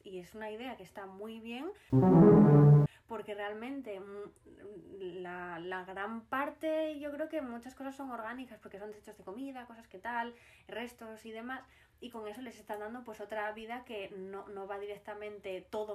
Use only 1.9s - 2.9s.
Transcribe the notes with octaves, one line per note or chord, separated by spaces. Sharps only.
C3
F#3
E3
G#3
D3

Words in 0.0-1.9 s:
Y es una idea que está muy bien